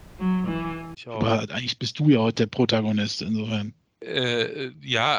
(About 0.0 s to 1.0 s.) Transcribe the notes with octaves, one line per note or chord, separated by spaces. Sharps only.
F#3
E3